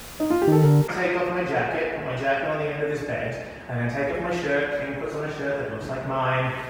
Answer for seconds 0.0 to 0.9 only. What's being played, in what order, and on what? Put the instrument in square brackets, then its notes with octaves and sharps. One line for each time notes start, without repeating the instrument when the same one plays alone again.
[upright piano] D#4
F4
G4
[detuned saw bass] D#3 [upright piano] A4
[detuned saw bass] D3 [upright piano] A#4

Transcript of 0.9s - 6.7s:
to take off my jacket, put my jacket on the end of this bed, and then take off my shirt. Kim puts on a shirt that looks like mine.